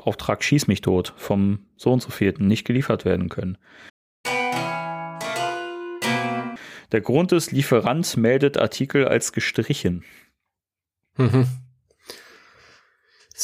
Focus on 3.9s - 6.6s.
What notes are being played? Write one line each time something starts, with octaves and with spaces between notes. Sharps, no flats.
B3 B4 G5
E3 C#4
A3 A#3
F4 B4
B2 A#3 C4 B4